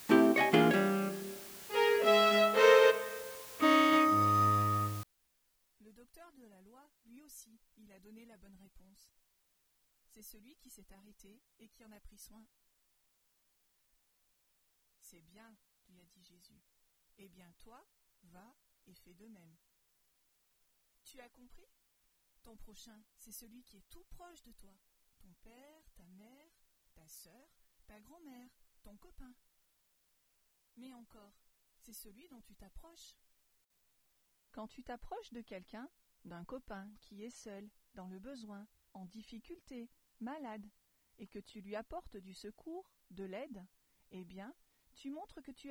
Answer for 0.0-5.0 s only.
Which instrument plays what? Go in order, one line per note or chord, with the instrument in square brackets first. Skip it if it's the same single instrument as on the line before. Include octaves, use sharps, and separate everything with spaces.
[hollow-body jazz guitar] A3 C4 E4 G4
C#5 D#5 F#5 G#5
E3 A#3 D4 F4 G#4 A#4
G3 C#5
[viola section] G#4 A#4
G#3 E5
A4 A#4 C5 D#5
[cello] C#4 D#4 [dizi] D#6
[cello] G#2